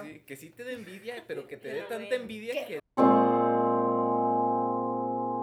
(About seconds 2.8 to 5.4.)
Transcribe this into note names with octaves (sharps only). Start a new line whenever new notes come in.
A#2 G#3 C4 C#6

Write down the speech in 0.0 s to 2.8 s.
sí, que sí te dé envidia, pero que te dé tanta envidia Que- que...